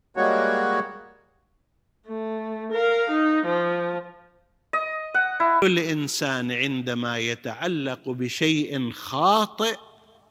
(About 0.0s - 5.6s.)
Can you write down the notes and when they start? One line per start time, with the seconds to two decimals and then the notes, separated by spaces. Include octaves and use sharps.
0.17 G3 G#3 A#3 F#4 C#5
2.07 A3
2.73 A#4 F5
3.10 D#4
3.46 F3
4.73 D#5
5.14 F#5
5.40 E4